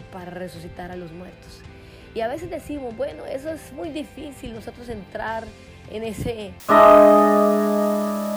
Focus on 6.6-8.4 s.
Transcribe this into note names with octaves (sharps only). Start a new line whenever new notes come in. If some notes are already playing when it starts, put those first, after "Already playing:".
G#3 D4 E4 D#5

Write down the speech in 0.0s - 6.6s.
para resucitar a los muertos. Y a veces decimos, bueno, eso es muy difícil nosotros entrar en ese,